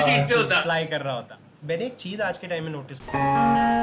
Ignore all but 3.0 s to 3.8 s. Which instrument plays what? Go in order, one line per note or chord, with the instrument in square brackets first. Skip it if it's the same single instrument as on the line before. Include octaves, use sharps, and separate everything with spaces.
[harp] A#5
[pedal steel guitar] C#3 [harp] G#5
[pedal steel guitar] A#3
A#3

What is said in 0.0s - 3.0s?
सीट पे होता फ्लाई कर रहा होता मैंने एक चीज़ आज के टाइम में नोटिस